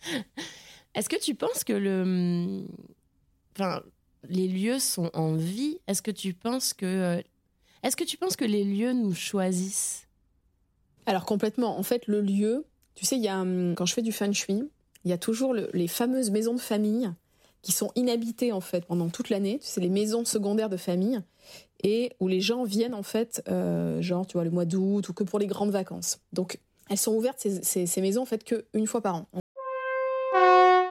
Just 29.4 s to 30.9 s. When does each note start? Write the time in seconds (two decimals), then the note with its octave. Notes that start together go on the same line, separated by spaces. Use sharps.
29.59 C5
30.34 F#4